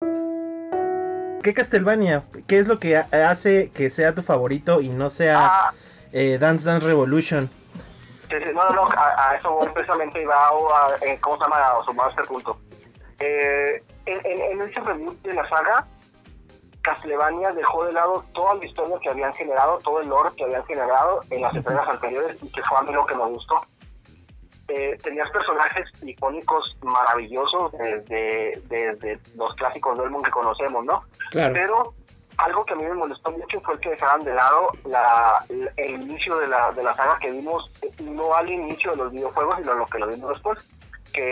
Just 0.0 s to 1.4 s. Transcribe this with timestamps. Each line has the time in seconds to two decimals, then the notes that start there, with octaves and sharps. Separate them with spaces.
0.02 E4
0.72 F#4